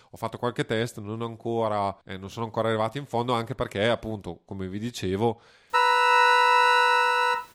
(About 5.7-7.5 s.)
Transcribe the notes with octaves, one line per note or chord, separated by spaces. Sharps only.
B4 A#5 E6